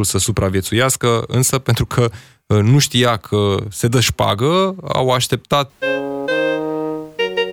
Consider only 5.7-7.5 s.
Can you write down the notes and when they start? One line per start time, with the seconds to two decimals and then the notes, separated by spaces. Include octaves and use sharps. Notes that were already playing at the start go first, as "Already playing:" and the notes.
5.82 C#3 C5
6.28 D#3 C5
7.19 F#3 A#4
7.37 A#4